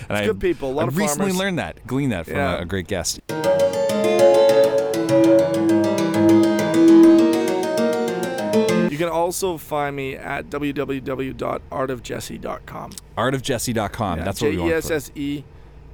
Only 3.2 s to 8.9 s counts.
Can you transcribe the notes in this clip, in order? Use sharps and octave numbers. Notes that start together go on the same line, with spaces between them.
D#3
F#2
C#4
A4
G#3
F4
C#4
A4
C#3
F#2
F#2
E3
C#3
F#2
E3
G#2
G#2
G3
E3
G#2
G#3
D#4
E3
B3
G#3
D#4
A#3
F#4
F#3
D#4
A#3
F#4
F3
C4
G#2
A3
F3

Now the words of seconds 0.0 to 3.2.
I- good people, a lot I of recently farmers. learned that, gleaned that from Yeah. a, a great guest.